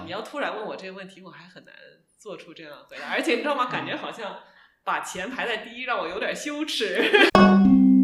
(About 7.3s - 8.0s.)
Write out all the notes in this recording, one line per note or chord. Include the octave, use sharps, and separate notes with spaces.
G3 F#4
C4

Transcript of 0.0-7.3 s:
你要突然问我这个问题，我还很难做出这样的回答。而且你知道吗？感觉好像把钱排在第一，让我有点羞耻。